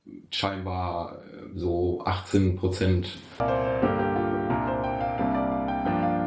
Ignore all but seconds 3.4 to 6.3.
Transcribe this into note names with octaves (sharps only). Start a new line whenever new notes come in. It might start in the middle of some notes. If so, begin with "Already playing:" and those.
Already playing: C2 A#2 A#3 D5 F5
C5
C5
G2 D3 A#3 G4
G4
F4
G4
C2 A#2 A#3 D4 A#4
C5
G5
F5
C2 C3 G3 A#3 D4 F5
D5
F5
G5
G2 F3 A#3 D4 G5
F5